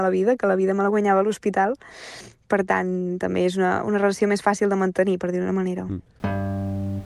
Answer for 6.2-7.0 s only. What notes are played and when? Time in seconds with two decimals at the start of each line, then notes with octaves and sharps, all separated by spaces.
6.24 G2